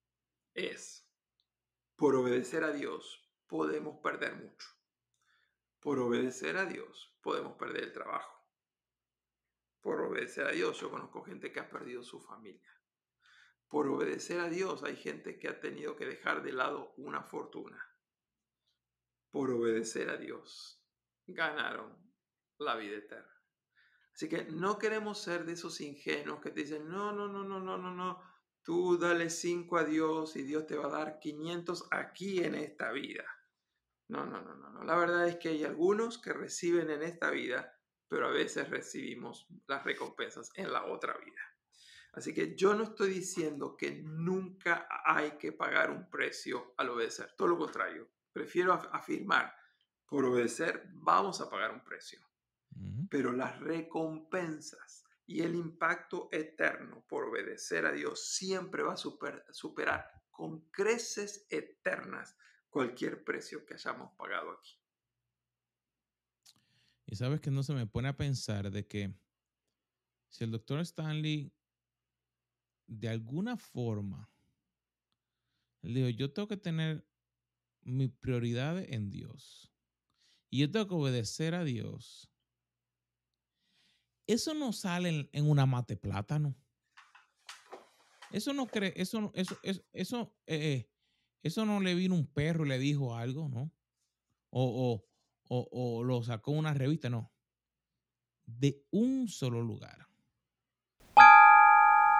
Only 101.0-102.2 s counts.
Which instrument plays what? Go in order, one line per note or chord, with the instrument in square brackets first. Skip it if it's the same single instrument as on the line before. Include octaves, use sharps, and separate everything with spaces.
[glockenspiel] G#5 A5 D#6 F6 G#6 D7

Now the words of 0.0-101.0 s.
es, por obedecer a Dios podemos perder mucho. Por obedecer a Dios podemos perder el trabajo. Por obedecer a Dios yo conozco gente que ha perdido su familia. Por obedecer a Dios hay gente que ha tenido que dejar de lado una fortuna. Por obedecer a Dios ganaron la vida eterna. Así que no queremos ser de esos ingenuos que te dicen, no, no, no, no, no, no, no, tú dale 5 a Dios y Dios te va a dar 500 aquí en esta vida. No, no, no, no, no. La verdad es que hay algunos que reciben en esta vida, pero a veces recibimos las recompensas en la otra vida. Así que yo no estoy diciendo que nunca hay que pagar un precio al obedecer. Todo lo contrario, prefiero afirmar, por obedecer vamos a pagar un precio pero las recompensas y el impacto eterno por obedecer a Dios siempre va a superar con creces eternas cualquier precio que hayamos pagado aquí. Y sabes que no se me pone a pensar de que si el doctor Stanley de alguna forma le dijo, yo tengo que tener mi prioridad en Dios y yo tengo que obedecer a Dios eso no sale en, una mate plátano. Eso no cree, eso, eso, eso, eso, eh, eso no le vino un perro y le dijo algo, ¿no? O, o, o, lo sacó una revista, no. De un solo lugar,